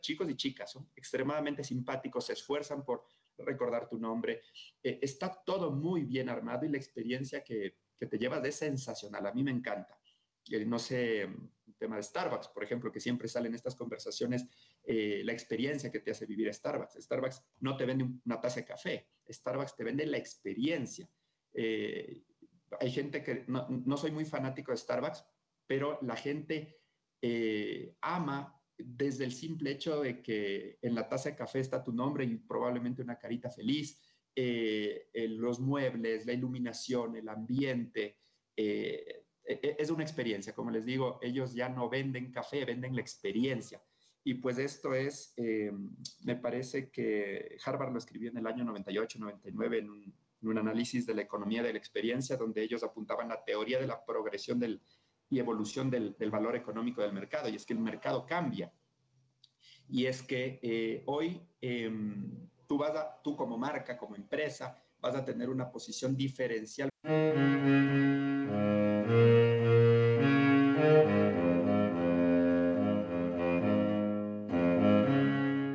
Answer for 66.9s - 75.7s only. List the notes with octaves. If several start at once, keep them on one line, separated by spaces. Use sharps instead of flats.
D#3
C#3
C#3
C#3
G#2
A#2
A#2
C#3
D#3
G#2
F2
G#2
F2
G#2
F2
F2
G#2
F2
G#2
C#3